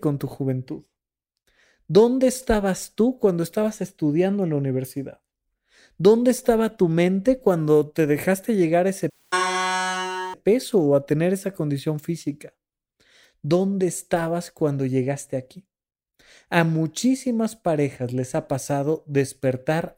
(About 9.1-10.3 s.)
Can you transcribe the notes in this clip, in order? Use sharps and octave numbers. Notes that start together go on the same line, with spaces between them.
F#3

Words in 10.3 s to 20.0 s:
peso o a tener esa condición física? ¿Dónde estabas cuando llegaste aquí? A muchísimas parejas les ha pasado despertar